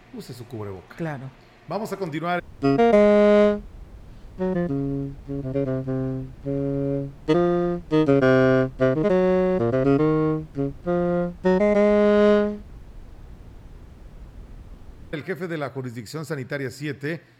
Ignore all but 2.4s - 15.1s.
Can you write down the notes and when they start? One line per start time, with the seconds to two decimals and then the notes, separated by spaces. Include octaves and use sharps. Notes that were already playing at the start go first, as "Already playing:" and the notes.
2.63 C#3
2.78 A#3
2.93 G#3
4.39 F#3
4.54 F3
4.69 C#3
5.28 C#3
5.43 C3
5.54 C#3
5.65 C3
5.86 C3
6.45 C#3
7.29 D#3
7.34 F3
7.92 D#3
8.07 C#3
8.22 C3
8.80 C3
8.95 D#3
9.03 G#3
9.10 F#3
9.59 A#2
9.72 C3
9.85 C#3
9.98 D#3
10.57 C#3
10.86 F3
11.45 F#3
11.60 G#3
11.75 G#3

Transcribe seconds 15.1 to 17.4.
El jefe de la Jurisdicción Sanitaria 7,